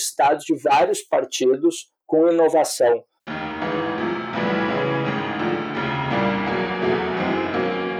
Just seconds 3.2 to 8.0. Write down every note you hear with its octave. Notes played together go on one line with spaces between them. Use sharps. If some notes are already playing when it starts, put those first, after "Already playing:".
F1 D#2 D#3
A1 G#2 E3
D2 C3 F3
B1 A2 E3 G3
C#3 E3 G#3 C#4
A1 G#2 D#3
D2 D3 F3
F1 D#2 C#3
C2 A#2 G3 A#3 D4
E2 B2 F#3 A#3
F1 E2 B2 F#3 A3
F#2 D#3 G#3 C4 E4
B2 F#3 A#3 C#4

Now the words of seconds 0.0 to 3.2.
estados de vários partidos com inovação,